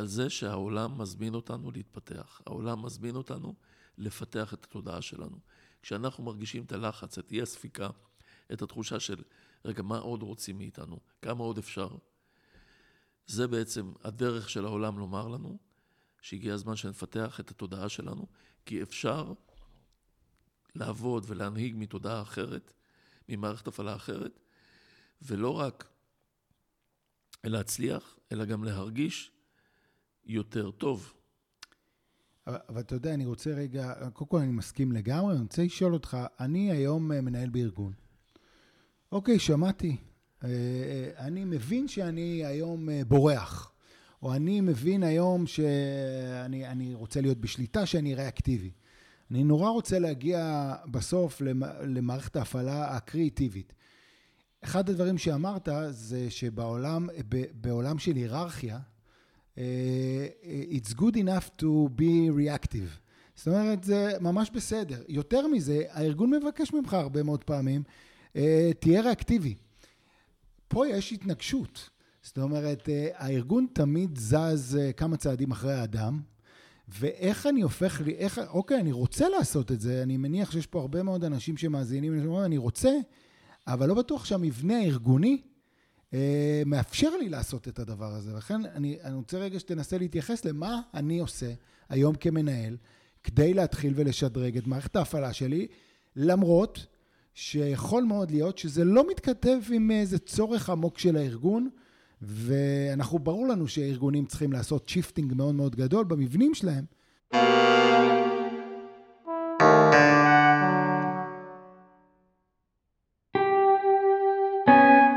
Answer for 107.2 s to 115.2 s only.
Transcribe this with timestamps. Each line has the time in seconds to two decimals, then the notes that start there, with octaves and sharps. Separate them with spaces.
107.34 B2 A#3 G4 F5
109.27 E4
109.60 D#2 A3
109.92 D3 D5
110.25 F#5
110.62 F#3
113.35 G4
114.68 B3 C#4 G#5